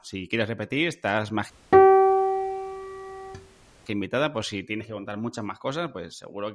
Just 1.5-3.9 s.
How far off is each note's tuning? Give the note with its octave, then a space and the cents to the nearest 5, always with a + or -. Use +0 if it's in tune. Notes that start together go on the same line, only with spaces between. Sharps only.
G4 -35